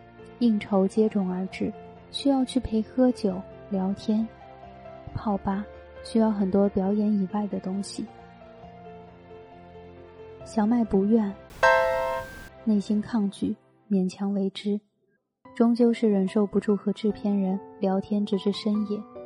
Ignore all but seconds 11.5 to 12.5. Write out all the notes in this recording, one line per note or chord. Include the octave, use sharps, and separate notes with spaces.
C5 E5 A5 A#5 C6 G6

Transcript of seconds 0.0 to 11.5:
应酬接踵而至，需要去陪喝酒、聊天、泡吧，需要很多表演以外的东西。小麦不愿，